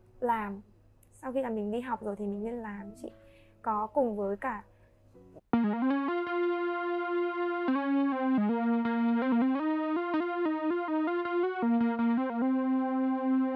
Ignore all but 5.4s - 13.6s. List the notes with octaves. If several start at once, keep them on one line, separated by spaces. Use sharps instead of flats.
A#3
G#3
A#3
C4
C#4
F4
F4
C4
C#4
C4
G#3
A#3
A#3
C4
A#3
C4
C#4
D#4
F4
D#4
F4
D#4
F4
D#4
F4
F4
F#4
A#3
A#3
A#3
C4
A#3
C4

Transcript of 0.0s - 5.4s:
làm. Sau khi là mình đi học rồi thì mình nên làm. Chị có cùng với cả